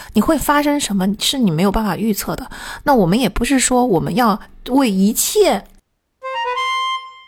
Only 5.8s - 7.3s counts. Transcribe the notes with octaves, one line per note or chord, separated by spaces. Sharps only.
C5
A#5
B4
C6